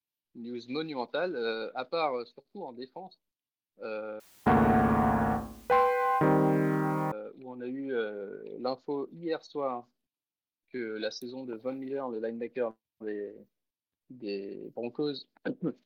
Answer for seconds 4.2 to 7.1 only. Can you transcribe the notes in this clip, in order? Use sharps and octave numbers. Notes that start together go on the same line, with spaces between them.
G#1 C#2 A3 A#3 F#5
B4 G5 C6
D#3 G3 C4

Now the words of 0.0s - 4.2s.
news monumentale, euh, à part euh, surtout en défense, où